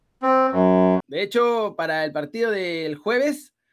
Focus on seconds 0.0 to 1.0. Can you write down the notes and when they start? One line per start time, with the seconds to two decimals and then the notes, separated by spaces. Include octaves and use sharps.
0.23 C4
0.52 F#2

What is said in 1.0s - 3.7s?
De hecho, para el partido del jueves,